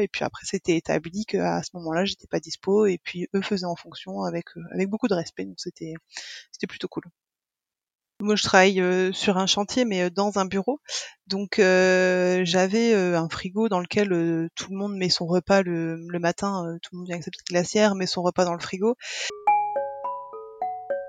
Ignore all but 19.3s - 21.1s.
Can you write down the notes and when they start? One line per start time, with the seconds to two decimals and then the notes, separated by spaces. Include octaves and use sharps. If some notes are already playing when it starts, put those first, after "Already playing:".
Already playing: G#4
19.47 G#5
19.76 C#5
20.04 B5
20.33 A4
20.62 F#5
20.90 C#5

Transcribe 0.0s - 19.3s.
Et puis après, c'était établi qu'à ce moment-là, j'étais pas dispo, et puis eux faisaient en fonction avec, euh, avec beaucoup de respect, donc c'était, c'était plutôt cool. Moi, je travaille euh, sur un chantier, mais euh, dans un bureau. Donc, euh, j'avais un frigo dans lequel tout le monde met son repas le, matin. tout le monde vient avec sa petite glacière, met son repas dans le frigo.